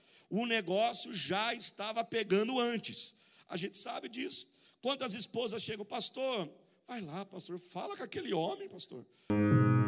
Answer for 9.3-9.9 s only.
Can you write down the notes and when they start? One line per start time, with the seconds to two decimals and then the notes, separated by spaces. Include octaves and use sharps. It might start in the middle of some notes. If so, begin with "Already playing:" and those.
Already playing: G#2
9.51 B2